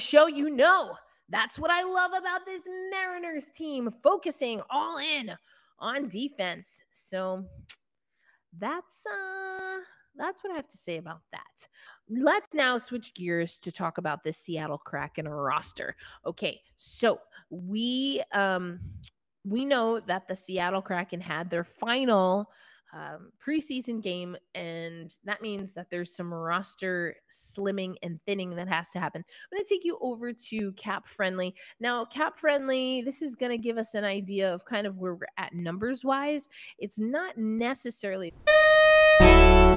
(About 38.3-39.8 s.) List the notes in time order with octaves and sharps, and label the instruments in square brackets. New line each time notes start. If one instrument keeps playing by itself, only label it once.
[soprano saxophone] D#5
[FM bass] D1 [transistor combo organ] F#3 [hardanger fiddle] E4 A4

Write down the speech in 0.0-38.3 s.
show, you know that's what I love about this Mariners team, focusing all in on defense. So that's uh that's what I have to say about that. Let's now switch gears to talk about the Seattle Kraken roster. Okay, so we um we know that the Seattle Kraken had their final um, preseason game, and that means that there's some roster slimming and thinning that has to happen. I'm going to take you over to Cap Friendly. Now, Cap Friendly, this is going to give us an idea of kind of where we're at numbers wise. It's not necessarily